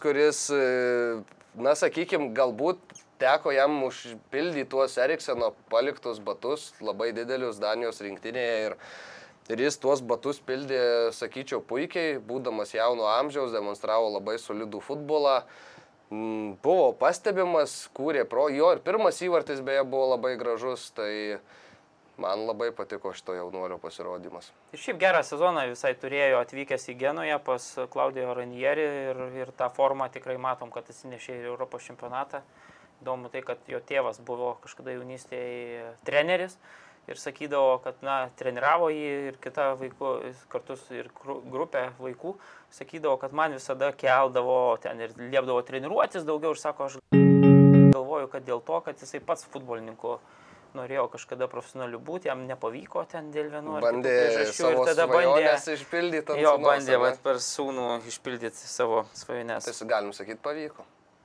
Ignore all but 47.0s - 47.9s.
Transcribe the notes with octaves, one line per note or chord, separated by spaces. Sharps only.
C#3 F#3 C#4 G#4
C#3 F#3 C#4 G#4
C#3 F#3 C#4 G#4